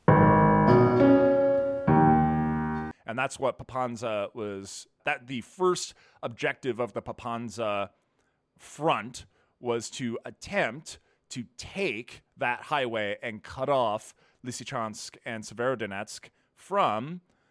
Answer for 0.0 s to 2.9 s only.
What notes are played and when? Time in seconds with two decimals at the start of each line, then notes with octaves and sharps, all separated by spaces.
0.08 G#1
0.67 B2
1.00 C#4
1.87 D#2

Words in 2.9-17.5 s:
And that's what Popasna was, that the first objective of the Popasna front was to attempt to take that highway and cut off Lysychansk and Severodonetsk from